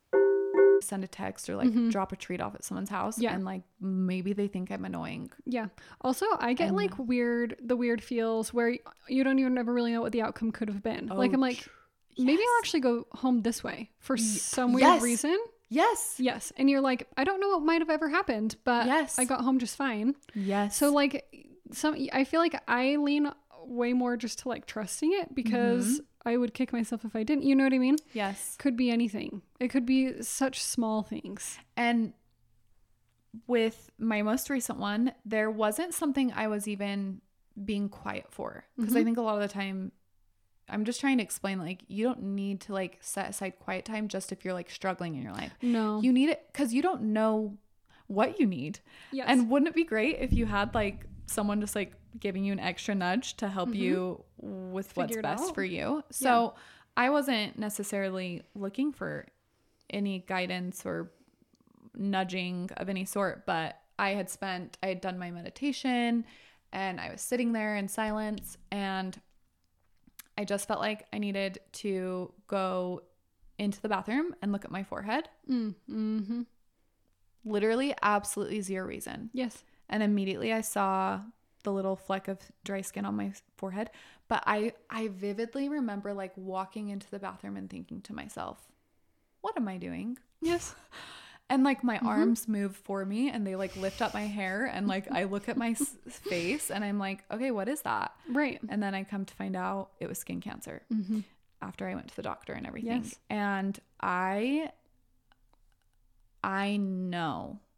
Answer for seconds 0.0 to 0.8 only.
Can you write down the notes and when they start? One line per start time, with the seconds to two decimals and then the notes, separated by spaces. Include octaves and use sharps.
0.13 E4 G4 C5
0.54 E4 G4 C5